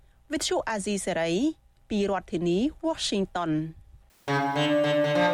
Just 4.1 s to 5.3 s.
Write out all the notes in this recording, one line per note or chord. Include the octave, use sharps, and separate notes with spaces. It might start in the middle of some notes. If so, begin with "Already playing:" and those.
C#3
D3
D3
D3
F3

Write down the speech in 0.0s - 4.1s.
Vithu Azizi Serai ពីរដ្ឋធានី Washington